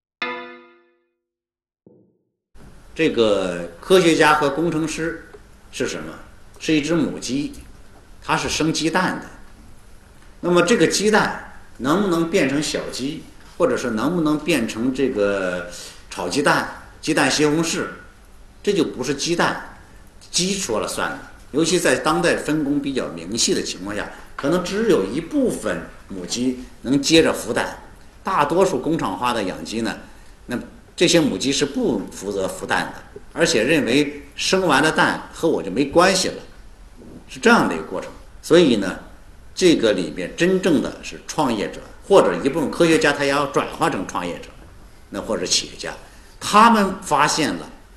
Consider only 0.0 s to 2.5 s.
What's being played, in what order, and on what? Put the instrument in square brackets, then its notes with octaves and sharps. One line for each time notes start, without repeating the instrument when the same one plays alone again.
[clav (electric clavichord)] B3 F4 B4 A5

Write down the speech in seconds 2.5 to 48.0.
这个科学家和工程师是什么？是一只母鸡，它是生鸡蛋的。那么这个鸡蛋能不能变成小鸡，或者是能不能变成这个炒鸡蛋、鸡蛋西红柿，这就不是鸡蛋鸡说了算的。尤其在当代分工比较明细的情况下，可能只有一部分母鸡能接着孵蛋，大多数工厂化的养鸡呢，那这些母鸡是不负责孵蛋的，而且认为生完了蛋和我就没关系了。是这样的一个过程，所以呢，这个里面真正的是创业者或者一部分科学家，他要转化成创业者，那或者企业家，他们发现了